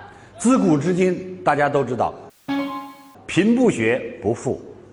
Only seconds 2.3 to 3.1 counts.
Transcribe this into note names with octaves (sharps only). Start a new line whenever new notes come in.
C#4 G#5
C6